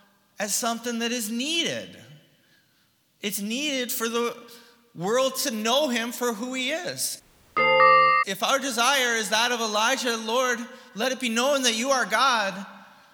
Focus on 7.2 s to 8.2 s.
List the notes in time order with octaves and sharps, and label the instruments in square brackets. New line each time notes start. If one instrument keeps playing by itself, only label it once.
[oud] D#2 A4 C5 [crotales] D#6 C7
[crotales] D6 D#6 A#6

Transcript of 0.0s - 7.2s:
as something that is needed. It's needed for the world to know him for who he is.